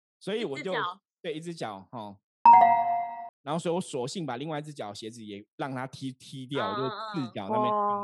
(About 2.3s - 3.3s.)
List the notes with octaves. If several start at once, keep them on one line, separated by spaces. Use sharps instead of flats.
A#5
F#5
F5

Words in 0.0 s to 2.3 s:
所以我就对一只脚哈。